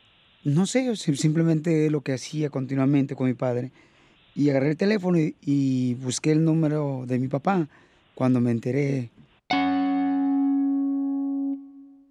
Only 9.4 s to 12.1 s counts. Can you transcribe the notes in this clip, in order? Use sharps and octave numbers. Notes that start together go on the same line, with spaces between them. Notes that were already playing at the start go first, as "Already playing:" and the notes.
C#4 F#5